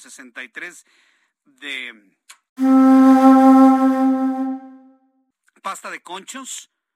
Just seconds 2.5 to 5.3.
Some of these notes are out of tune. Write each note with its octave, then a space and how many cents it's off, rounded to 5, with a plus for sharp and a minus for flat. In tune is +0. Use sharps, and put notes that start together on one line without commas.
C4 +10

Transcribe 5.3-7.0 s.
pasta de conchos